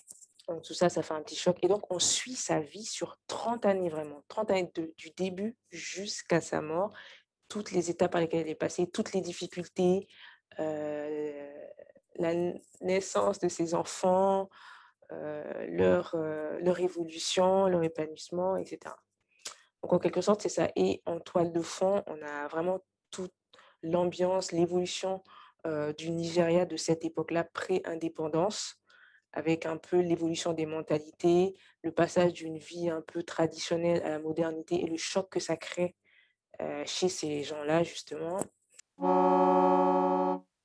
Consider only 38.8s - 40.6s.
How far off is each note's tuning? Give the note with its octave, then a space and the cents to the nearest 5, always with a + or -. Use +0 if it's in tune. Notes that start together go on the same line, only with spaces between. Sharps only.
F#3 -5 C#4 +35 F4 +0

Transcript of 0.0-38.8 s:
Donc, tout ça, ça fait un petit choc. Et donc, on suit sa vie sur 30 années, vraiment. 30 années du début jusqu'à sa mort toutes les étapes par lesquelles elle est passée, toutes les difficultés, euh, la naissance de ses enfants, euh, leur, euh, leur évolution, leur épanouissement, etc. Donc en quelque sorte, c'est ça. Et en toile de fond, on a vraiment toute l'ambiance, l'évolution du Nigeria de cette époque-là, pré-indépendance, avec un peu l'évolution des mentalités, le passage d'une vie un peu traditionnelle à la modernité et le choc que ça crée euh, chez ces gens-là, justement.